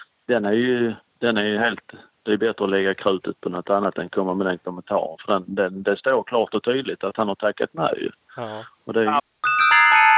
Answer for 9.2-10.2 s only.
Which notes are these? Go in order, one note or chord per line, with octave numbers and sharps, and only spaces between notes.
D#6 F#6 E7
D#6 E6 G6 D7
A#5 F#6 G#6 A6 C7 F#7
A5 G6 C#7 D#7
D#7